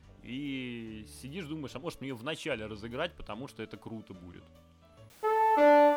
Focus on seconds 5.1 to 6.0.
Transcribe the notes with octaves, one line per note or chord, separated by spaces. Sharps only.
A4
D4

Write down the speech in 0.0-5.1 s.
И сидишь, думаешь, а может мне вначале разыграть, потому что это круто будет.